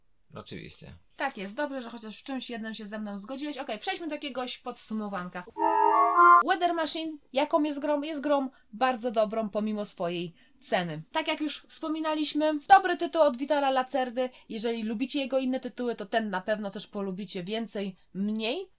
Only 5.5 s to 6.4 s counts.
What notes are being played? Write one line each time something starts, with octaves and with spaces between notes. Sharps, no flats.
E4 G#4 A5 A#5
F5 C#6 D6
F4 C6 D6 F6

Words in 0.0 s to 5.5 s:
Oczywiście. Tak jest, dobrze, że chociaż w czymś jednym się ze mną zgodziłeś. Ok, przejdźmy do jakiegoś podsumowanka.